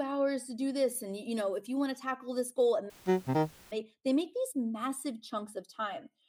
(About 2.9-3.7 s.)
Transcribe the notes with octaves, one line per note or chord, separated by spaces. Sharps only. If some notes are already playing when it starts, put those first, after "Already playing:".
F#3
C3
D#3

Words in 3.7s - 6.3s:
they they make these massive chunks of time.